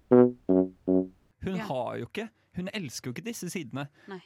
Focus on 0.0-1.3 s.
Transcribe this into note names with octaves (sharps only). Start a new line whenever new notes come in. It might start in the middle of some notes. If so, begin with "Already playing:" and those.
B2
F#2
F#2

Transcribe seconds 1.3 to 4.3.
Hun Ja. har jo ikke Hun elsker jo ikke disse sidene. Nei.